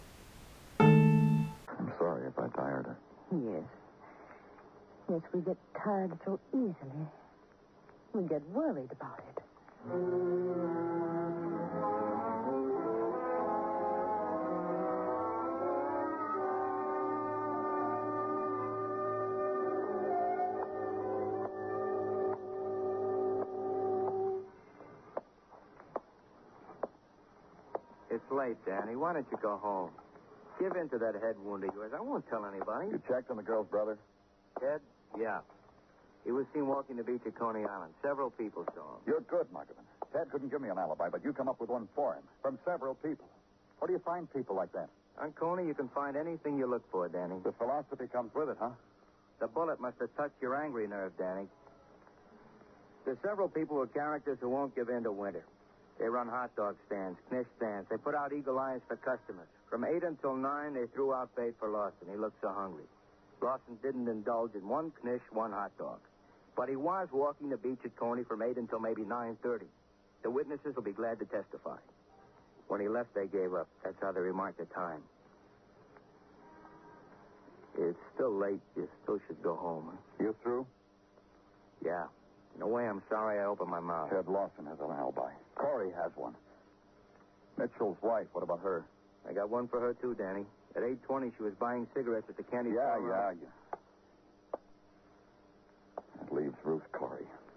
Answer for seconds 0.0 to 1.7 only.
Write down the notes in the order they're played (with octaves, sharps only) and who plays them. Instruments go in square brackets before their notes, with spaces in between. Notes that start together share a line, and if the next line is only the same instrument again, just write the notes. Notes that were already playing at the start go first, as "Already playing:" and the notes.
[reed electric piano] D#3 G#3 A3 [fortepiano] A4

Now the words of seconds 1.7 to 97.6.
I'm sorry if I tired her. Yes. Yes, we get tired so easily. We get worried about it. It's late, Danny. Why don't you go home? Give in to that head wound of yours. I won't tell anybody. You checked on the girl's brother? Ted? Yeah. He was seen walking the beach at Coney Island. Several people saw him. You're good, Muggavan. Ted couldn't give me an alibi, but you come up with one for him from several people. Where do you find people like that? On Coney, you can find anything you look for, Danny. The philosophy comes with it, huh? The bullet must have touched your angry nerve, Danny. There's several people with characters who won't give in to winter. They run hot dog stands, knish stands. They put out eagle eyes for customers. From 8 until 9, they threw out bait for Lawson. He looked so hungry. Lawson didn't indulge in one knish, one hot dog. But he was walking the beach at Coney from 8 until maybe 9.30. The witnesses will be glad to testify. When he left, they gave up. That's how they remarked the time. It's still late. You still should go home. Huh? You through? Yeah. In a way, I'm sorry I opened my mouth. Ted Lawson has an alibi. Corey has one. Mitchell's wife, what about her? I got one for her, too, Danny. At 8.20, she was buying cigarettes at the candy Yeah, store. yeah, yeah. That leaves Ruth Corey.